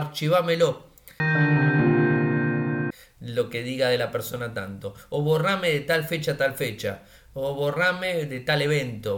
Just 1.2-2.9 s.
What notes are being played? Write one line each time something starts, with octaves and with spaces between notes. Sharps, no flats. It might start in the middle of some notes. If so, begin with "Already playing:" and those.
Already playing: D#3 G6 A#6 D#7
D3
C3
A#2